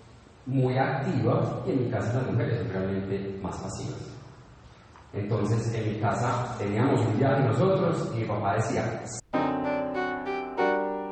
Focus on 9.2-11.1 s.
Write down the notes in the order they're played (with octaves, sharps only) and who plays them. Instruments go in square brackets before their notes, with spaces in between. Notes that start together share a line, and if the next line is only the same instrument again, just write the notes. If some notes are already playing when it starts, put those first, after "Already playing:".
[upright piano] F#2 D3 F#3 C4 [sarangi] D#4
[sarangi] D4
F#4
G4
[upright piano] G3 D4 G4 A#4 [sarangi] F#4